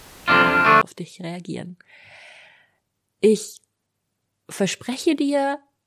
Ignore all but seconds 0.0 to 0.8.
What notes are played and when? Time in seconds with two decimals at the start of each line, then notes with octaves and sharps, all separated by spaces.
0.28 F2 C3 G3 D4 F4
0.65 D3 A3 D4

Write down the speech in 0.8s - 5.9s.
auf dich reagieren. Ich verspreche dir,